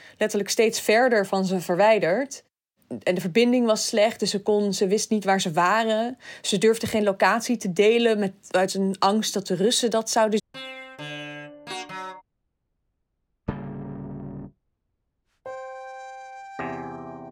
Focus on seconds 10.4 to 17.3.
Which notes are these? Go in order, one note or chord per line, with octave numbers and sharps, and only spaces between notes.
C4
D3
A#3 F#4
F#3
D1 C#3 G3 A#3
C5 G5
E2 C3 G#5 A#6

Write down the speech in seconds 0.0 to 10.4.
letterlijk steeds verder van ze verwijderd. En de verbinding was slecht, dus ze, kon, ze wist niet waar ze waren. Ze durfde geen locatie te delen met, uit een angst dat de Russen dat zouden